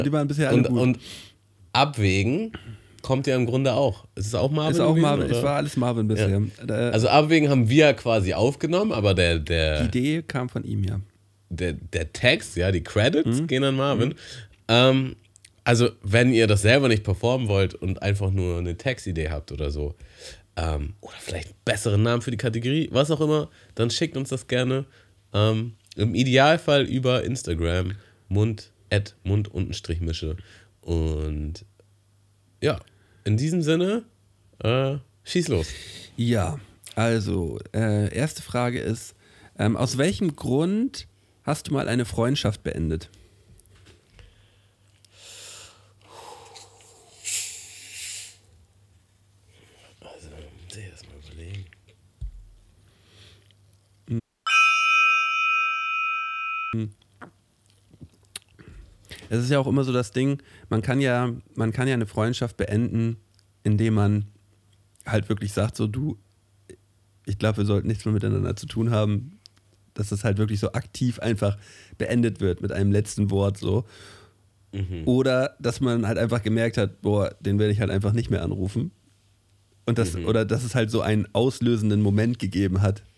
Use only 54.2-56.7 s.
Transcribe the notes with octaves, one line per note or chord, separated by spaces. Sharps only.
E6 G6 D7 D#7 F7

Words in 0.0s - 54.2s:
Und die waren bisher alle und, gut. und abwägen kommt ja im Grunde auch. Ist es auch Marvin? ist auch gewesen, Marvin. oder? Es war alles Marvin bisher. Da, also abwägen haben wir ja quasi aufgenommen, aber der, der, die Idee kam von ihm, ja. der, der Text, ja, die Credits Mhm. gehen an Marvin. Ähm, also, wenn ihr das selber nicht performen wollt und einfach nur eine Textidee habt oder so, ähm, oder vielleicht einen besseren Namen für die Kategorie, was auch immer, dann schickt uns das gerne. Ähm, Im Idealfall über Instagram, mund, at mund mische Und ja, in diesem Sinne, äh, schieß los. Ja, also, äh, erste Frage ist: ähm, Aus welchem Grund hast du mal eine Freundschaft beendet? Also, muss ich erst mal überlegen.